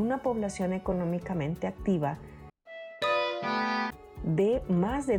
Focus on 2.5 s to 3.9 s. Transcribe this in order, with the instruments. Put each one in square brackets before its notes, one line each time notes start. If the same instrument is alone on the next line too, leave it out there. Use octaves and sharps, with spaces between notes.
[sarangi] E5
[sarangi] F4 [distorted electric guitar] B4 [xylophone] D5 D#6
[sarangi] A3 [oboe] B3 [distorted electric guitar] G4